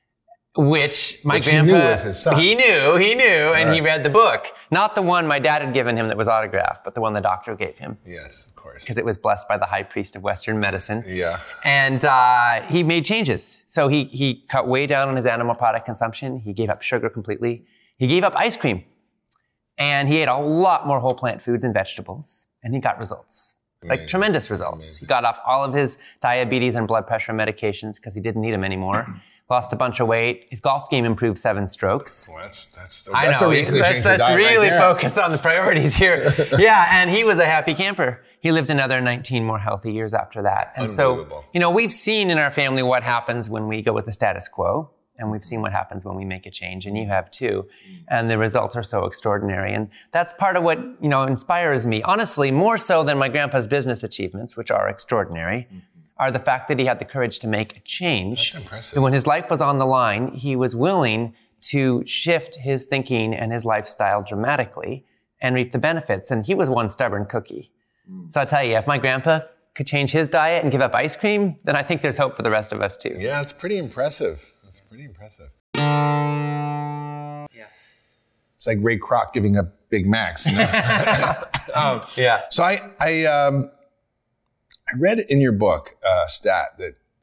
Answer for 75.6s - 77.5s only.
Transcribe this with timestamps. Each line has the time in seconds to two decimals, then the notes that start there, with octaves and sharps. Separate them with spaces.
75.74 D3 A#4